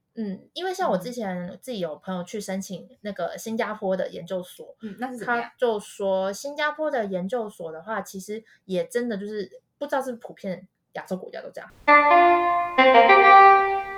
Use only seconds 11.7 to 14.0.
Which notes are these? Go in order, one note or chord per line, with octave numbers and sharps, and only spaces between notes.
D4
F4
C4
A#3
G4
G4